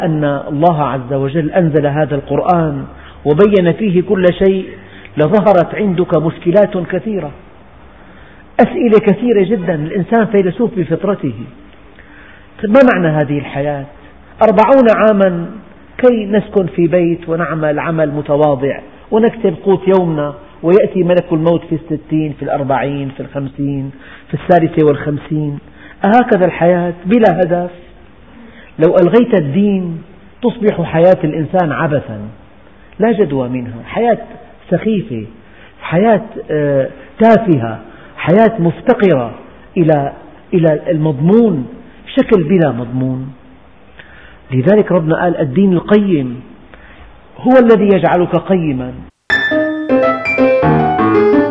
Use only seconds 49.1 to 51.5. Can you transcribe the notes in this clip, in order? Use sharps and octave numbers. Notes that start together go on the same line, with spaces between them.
A6
D#4
C4
E5
D7
C4
D#2
F#5
A2
G#4
D4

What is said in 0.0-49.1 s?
أن الله عز وجل أنزل هذا القرآن وبين فيه كل شيء لظهرت عندك مشكلات كثيرة. أسئلة كثيرة جدا الإنسان فيلسوف بفطرته. ما معنى هذه الحياة؟ أربعون عاما كي نسكن في بيت ونعمل عمل متواضع ونكتب قوت يومنا ويأتي ملك الموت في الستين في الأربعين في الخمسين في الثالثة والخمسين. أهكذا الحياة بلا هدف. لو ألغيت الدين تصبح حياة الإنسان عبثا لا جدوى منها. حياة سخيفة حياة آه، تافهة حياة مفتقرة إلى إلى المضمون شكل بلا مضمون. لذلك ربنا قال الدين القيم. هو الذي يجعلك قيما.